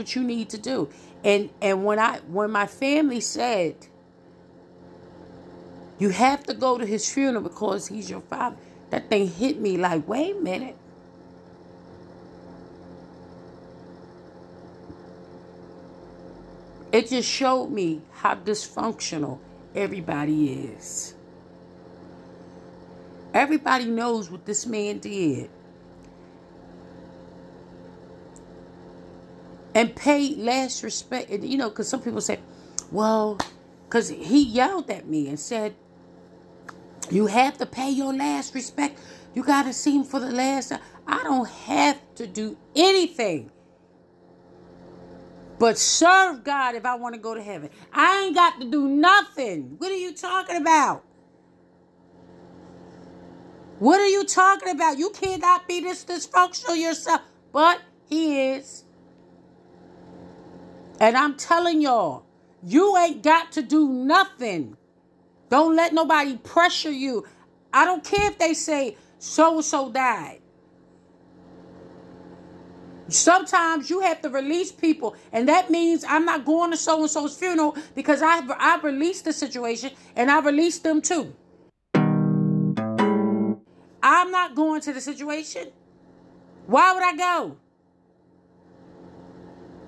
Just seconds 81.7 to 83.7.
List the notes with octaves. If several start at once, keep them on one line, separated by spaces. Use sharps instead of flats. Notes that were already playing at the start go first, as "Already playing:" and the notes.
B2 D#3 G3
A2
A2 G3 G#3 B5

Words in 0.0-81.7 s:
what you need to do. And and when I when my family said you have to go to his funeral because he's your father. That thing hit me like, wait a minute. It just showed me how dysfunctional everybody is. Everybody knows what this man did. And paid last respect. You know, because some people say, well, because he yelled at me and said, you have to pay your last respect. You got to see him for the last time. I don't have to do anything but serve God if I want to go to heaven. I ain't got to do nothing. What are you talking about? What are you talking about? You cannot be this dysfunctional yourself. But he is. And I'm telling y'all, you ain't got to do nothing. Don't let nobody pressure you. I don't care if they say so and so died. Sometimes you have to release people, and that means I'm not going to so and so's funeral because I I released the situation and I released them too.